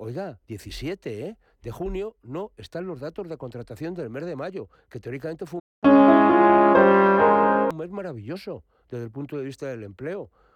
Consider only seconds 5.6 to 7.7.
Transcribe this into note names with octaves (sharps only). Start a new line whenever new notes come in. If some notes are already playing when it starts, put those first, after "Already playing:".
G#3 C#4
E4
G#3 F4
G3 C5
G#3 A#4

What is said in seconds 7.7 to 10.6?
un mes maravilloso desde el punto de vista del empleo.